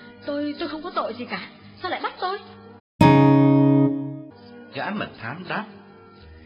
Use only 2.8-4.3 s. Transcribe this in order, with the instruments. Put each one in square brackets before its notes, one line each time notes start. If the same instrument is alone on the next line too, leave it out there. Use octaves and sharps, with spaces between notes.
[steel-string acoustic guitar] C#3 D#4